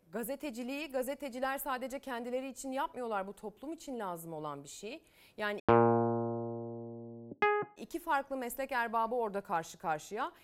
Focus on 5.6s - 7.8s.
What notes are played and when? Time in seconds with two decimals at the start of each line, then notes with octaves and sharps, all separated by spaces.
5.69 A#2
7.42 G#4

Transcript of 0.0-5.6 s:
gazeteciliği gazeteciler sadece kendileri için yapmıyorlar. Bu toplum için lazım olan bir şey. Yani